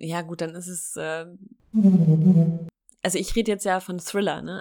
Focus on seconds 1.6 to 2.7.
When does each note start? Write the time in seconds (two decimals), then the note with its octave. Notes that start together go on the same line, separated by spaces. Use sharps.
1.74 A3
1.82 G3
1.91 F#3
1.98 E3
2.06 D#3
2.23 F#3
2.34 E3